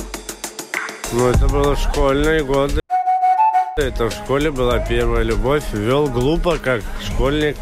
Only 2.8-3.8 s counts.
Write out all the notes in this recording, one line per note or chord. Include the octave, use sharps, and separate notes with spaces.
F#5
F#5
F#5
A5
F#5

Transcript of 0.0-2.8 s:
Ну, это было школьные годы.